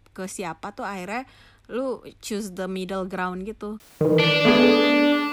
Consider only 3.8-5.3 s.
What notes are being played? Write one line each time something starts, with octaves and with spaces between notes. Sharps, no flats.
D#3 E3
D4
A3 B3 G#4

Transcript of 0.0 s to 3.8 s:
ke siapa tuh akhirnya lu choose the middle ground gitu.